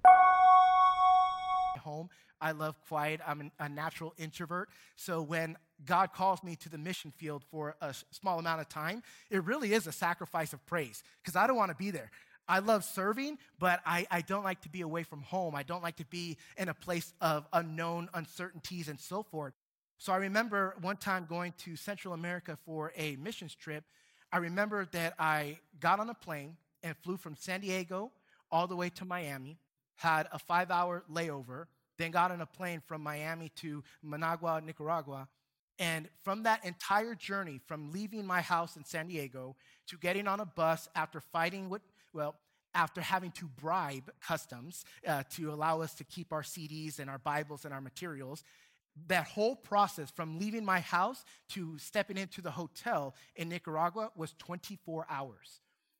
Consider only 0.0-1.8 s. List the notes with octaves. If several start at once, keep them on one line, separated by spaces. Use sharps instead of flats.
F#5 C#6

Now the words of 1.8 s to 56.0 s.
home. I love quiet. I'm a natural introvert. So when God calls me to the mission field for a small amount of time, it really is a sacrifice of praise because I don't want to be there. I love serving, but I, I don't like to be away from home. I don't like to be in a place of unknown uncertainties and so forth. So I remember one time going to Central America for a missions trip. I remember that I got on a plane and flew from San Diego all the way to Miami had a five hour layover, then got on a plane from Miami to Managua, Nicaragua. And from that entire journey, from leaving my house in San Diego to getting on a bus after fighting with, well, after having to bribe customs uh, to allow us to keep our CDs and our Bibles and our materials, that whole process from leaving my house to stepping into the hotel in Nicaragua was 24 hours.